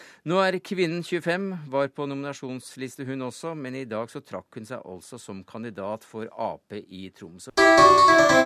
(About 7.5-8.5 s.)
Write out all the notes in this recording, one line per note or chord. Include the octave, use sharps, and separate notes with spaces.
E4 G4
D4 F#4
F#4
E4
D4
C4 E4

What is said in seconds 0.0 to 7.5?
Nå er kvinnen 25, var på nominasjonsliste hun også, men i dag så trakk hun seg altså som kandidat for Ap i Troms.